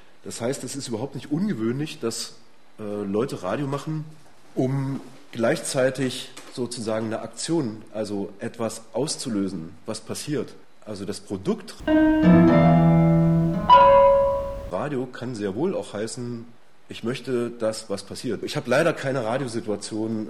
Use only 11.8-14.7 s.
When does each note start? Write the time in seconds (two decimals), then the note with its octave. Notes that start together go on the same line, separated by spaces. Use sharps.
11.88 D#4
12.23 F3 B3 E4
12.47 E2 E3 D5 F5
13.53 G#3
13.70 C#5 B5